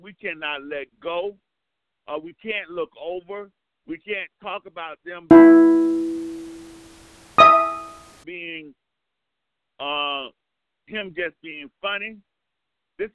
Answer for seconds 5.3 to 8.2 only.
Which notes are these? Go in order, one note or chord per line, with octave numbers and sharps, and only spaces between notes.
E4
E5 D#6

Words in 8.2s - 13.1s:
being uh, him just being funny. This